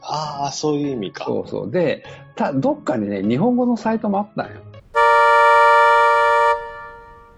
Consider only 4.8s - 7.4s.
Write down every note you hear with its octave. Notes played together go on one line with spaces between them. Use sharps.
A#4 D5